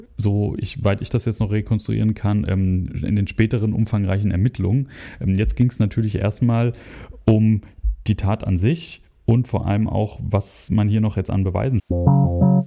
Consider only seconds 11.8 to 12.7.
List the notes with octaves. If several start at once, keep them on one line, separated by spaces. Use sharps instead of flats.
F2
C#3 F#3
F2
C#3 F#3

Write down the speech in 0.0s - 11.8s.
so, ich, weit ich das jetzt noch rekonstruieren kann, ähm, in den späteren umfangreichen Ermittlungen. jetzt ging es natürlich erstmal um die Tat an sich und vor allem auch, was man hier noch jetzt an Beweisen